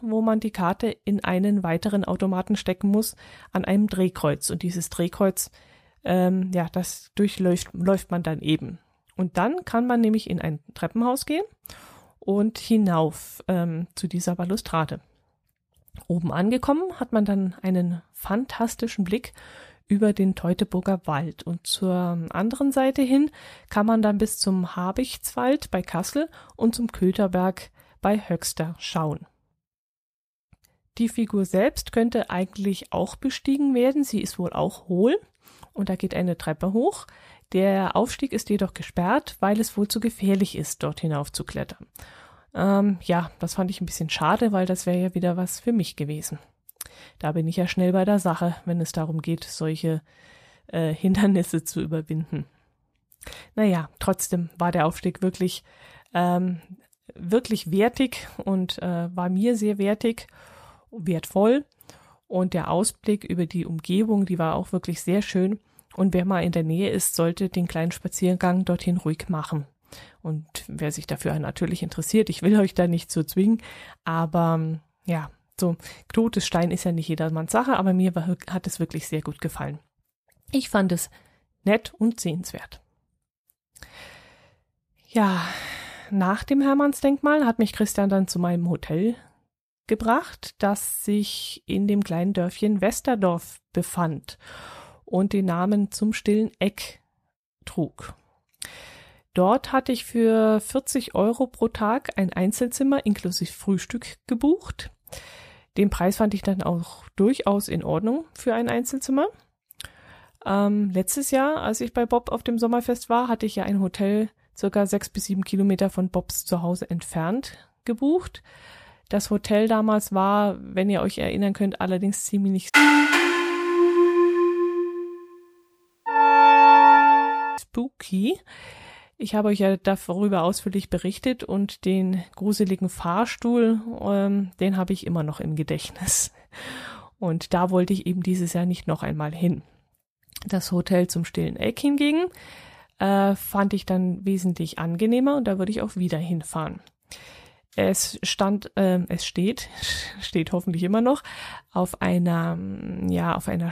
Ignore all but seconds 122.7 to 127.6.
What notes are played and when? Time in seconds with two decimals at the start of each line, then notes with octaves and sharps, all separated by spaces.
122.75 D4
123.12 F4
126.08 C#4 A#4 A5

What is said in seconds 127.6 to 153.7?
spooky. Ich habe euch ja darüber ausführlich berichtet und den gruseligen Fahrstuhl, ähm, den habe ich immer noch im Gedächtnis. Und da wollte ich eben dieses Jahr nicht noch einmal hin. Das Hotel zum stillen Eck hingegen äh, fand ich dann wesentlich angenehmer und da würde ich auch wieder hinfahren. Es stand, äh, es steht, steht hoffentlich immer noch auf einer, ja, auf einer